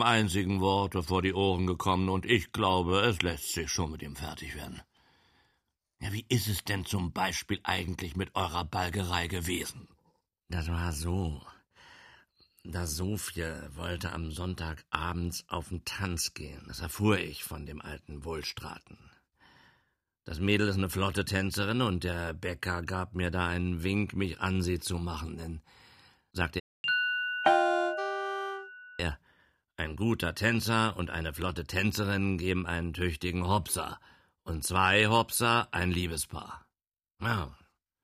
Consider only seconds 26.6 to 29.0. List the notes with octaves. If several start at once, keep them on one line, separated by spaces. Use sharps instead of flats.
F#6 F7
F4 D#5 G5
G4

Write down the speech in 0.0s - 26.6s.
einzigen Worte vor die Ohren gekommen, und ich glaube, es lässt sich schon mit ihm fertig werden. Ja, wie ist es denn zum Beispiel eigentlich mit eurer Balgerei gewesen? Das war so. Das Sophie wollte am Sonntag abends auf den Tanz gehen. Das erfuhr ich von dem alten Wohlstraten. Das Mädel ist eine flotte Tänzerin und der Bäcker gab mir da einen Wink, mich an sie zu machen, denn, sagte